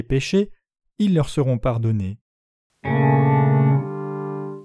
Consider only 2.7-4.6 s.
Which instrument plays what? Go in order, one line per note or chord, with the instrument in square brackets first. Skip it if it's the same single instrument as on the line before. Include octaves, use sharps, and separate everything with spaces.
[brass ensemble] A#2 A3 D4 [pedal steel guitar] C#3 C#4
[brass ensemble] D3 G3 D4 F4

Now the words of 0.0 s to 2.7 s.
péchés, ils leur seront pardonnés.